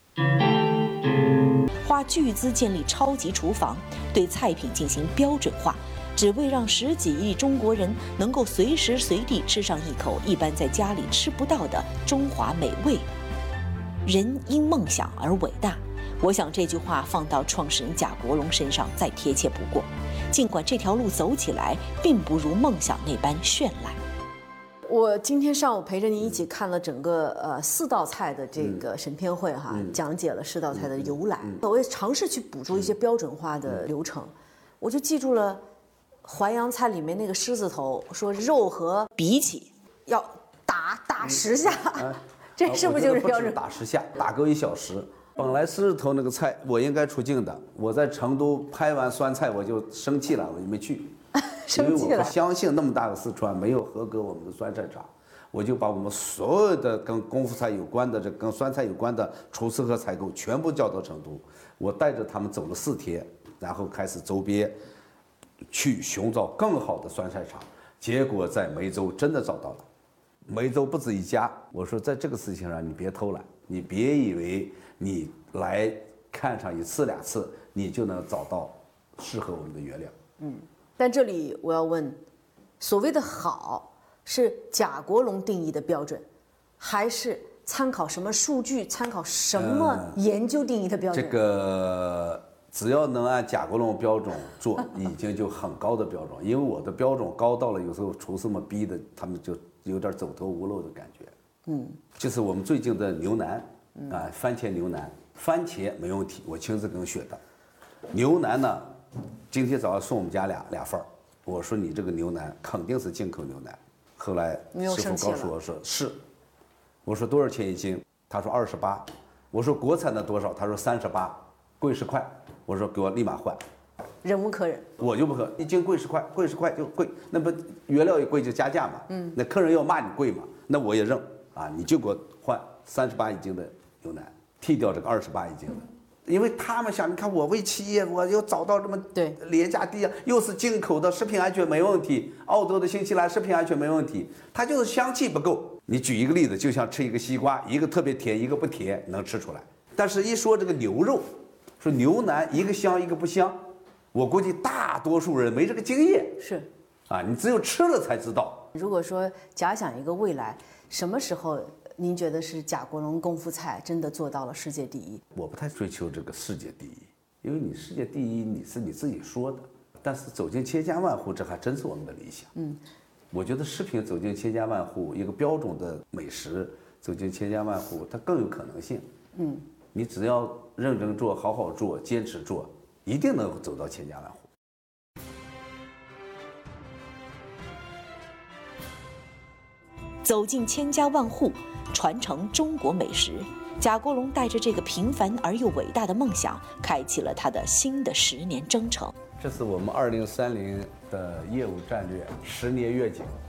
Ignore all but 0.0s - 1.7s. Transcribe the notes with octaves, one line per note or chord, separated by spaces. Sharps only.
C#3 E3
D#3 A3 G4 G5
C#2 A2 C3 G#3